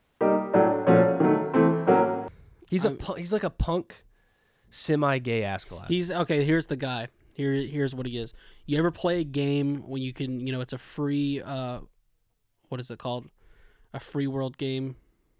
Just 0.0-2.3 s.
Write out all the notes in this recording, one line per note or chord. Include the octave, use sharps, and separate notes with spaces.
G3 A#3 D#4 G4
A2 F#3 A3 D4
A#2 F3 A3 C#4 F#4
D#3 F#3 A3
E3 A3 C4
A2 F#3 A#3 C#4 F#4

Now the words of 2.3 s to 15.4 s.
He's a pu- he's like a punk, semi-gay Askeladd. He's okay. Here's the guy. Here, here's what he is. You ever play a game when you can, you know, it's a free, uh, what is it called? A free world game,